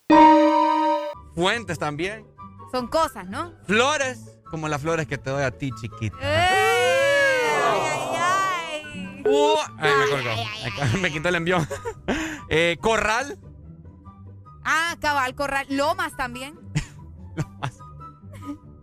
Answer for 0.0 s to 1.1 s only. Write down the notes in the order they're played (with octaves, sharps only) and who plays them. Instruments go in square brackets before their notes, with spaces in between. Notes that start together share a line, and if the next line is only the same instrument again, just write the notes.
[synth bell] D#4 D5 A#5 B5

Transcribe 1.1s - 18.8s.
Fuentes también. Son cosas, ¿no? Flores, como las flores que te doy a ti, chiquita. Ay, Uh, ay, me colgó. Me, quitó el envión. Eh, corral. Ah, cabal, corral. Lomas también.